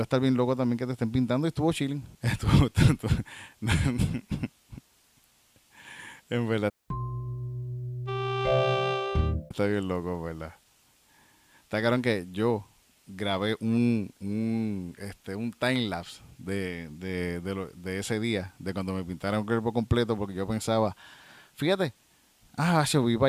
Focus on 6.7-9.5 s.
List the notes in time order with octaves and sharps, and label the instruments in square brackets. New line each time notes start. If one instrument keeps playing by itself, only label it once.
[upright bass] A#1 [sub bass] B2 [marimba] C6
[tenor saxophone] G4
[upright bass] C3 F3 [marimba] C5 D5 E5
[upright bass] D#2 G3 [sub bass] A2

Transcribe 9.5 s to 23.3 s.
está bien loco, ¿verdad? Está claro que yo grabé un, un, este, un timelapse de, de, de, lo- de ese día, de cuando me pintaron el cuerpo completo, porque yo pensaba, fíjate, ah, yo voy para